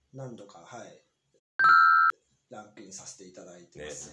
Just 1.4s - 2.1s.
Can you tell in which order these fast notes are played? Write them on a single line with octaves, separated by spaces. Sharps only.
G6 E6 F6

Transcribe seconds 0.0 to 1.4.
何度か、はい、